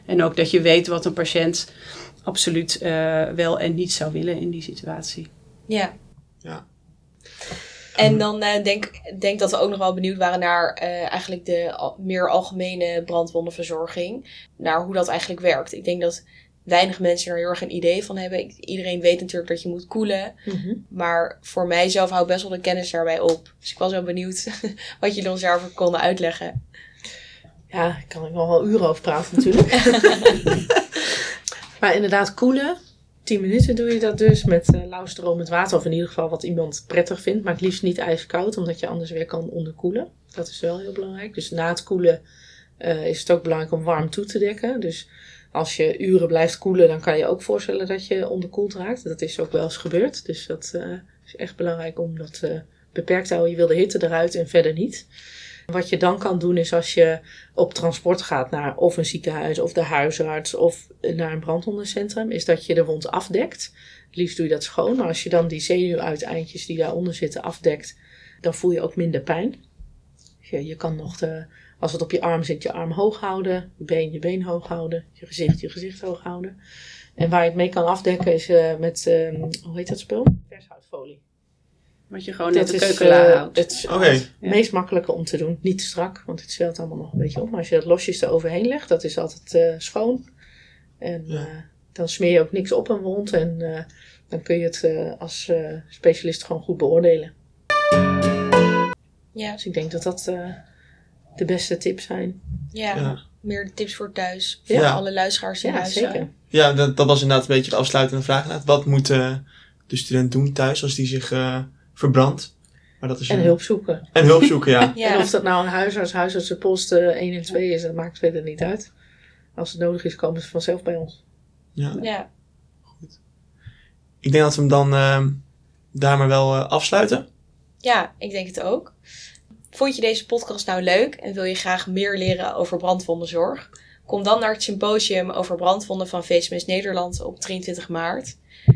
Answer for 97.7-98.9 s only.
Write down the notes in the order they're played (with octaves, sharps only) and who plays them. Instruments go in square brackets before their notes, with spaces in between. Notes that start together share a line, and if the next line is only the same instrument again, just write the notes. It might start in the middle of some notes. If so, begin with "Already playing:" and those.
Already playing: [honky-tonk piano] D5
[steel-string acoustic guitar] F#2 C#3 G#3
F#2 C#3 G#3 C#4 F4
[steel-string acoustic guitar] F3 A3 C#4 [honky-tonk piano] B4